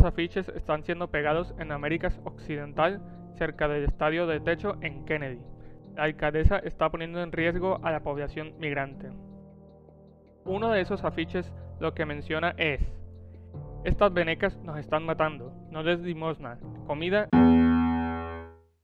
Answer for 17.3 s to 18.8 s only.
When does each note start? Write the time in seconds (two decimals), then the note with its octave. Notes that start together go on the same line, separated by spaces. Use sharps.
17.33 E2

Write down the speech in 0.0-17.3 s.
afiches están siendo pegados en América Occidental, cerca del estadio de techo en Kennedy. La alcaldesa está poniendo en riesgo a la población migrante. Uno de esos afiches lo que menciona es, estas venecas nos están matando, no des limosna, comida